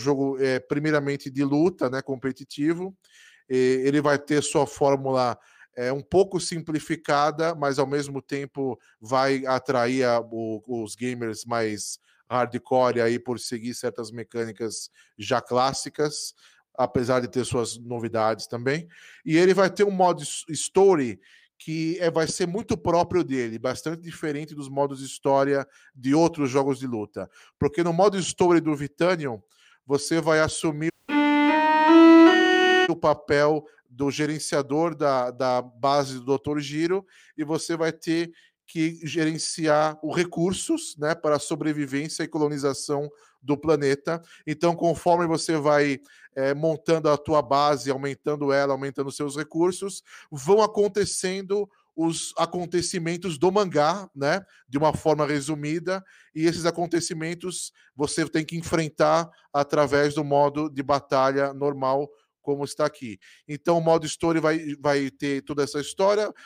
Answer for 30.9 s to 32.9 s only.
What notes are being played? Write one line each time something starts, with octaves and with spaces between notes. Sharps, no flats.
D4
D#4
E4
F#4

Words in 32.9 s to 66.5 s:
o papel do gerenciador da, da base do Dr. Giro e você vai ter que gerenciar os recursos né, para a sobrevivência e colonização do planeta. Então, conforme você vai é, montando a tua base, aumentando ela, aumentando seus recursos, vão acontecendo os acontecimentos do mangá, né, de uma forma resumida, e esses acontecimentos você tem que enfrentar através do modo de batalha normal como está aqui. Então, o modo story vai, vai ter toda essa história,